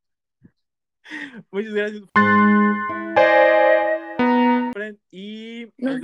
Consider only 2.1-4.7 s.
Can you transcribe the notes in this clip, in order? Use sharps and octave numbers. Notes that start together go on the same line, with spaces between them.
G#2 G#3 C6 F#6 A6
E4
C5 D5 D#5 G#5
B3 A#5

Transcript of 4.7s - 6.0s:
Fred. Y Nos